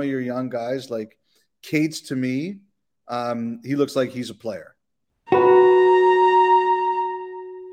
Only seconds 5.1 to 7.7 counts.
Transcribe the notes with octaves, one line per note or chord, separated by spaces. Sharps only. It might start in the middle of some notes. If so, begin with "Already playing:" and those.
F#4 B4 A#5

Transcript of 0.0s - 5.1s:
of your young guys like Cates to me, um, he looks like he's a player.